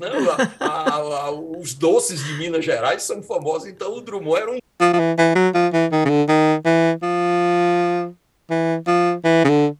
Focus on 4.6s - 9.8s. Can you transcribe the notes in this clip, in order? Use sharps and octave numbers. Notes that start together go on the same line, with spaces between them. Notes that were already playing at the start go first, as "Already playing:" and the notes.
F3
F3
E3
E3
F#3
F3
E3
D#3
C#3
D3
D#3
E3
F3
E3
F3
E3
C#3
D3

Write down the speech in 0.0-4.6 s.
Né? A, a, a, os doces de Minas Gerais são famosos, então o Drummond era um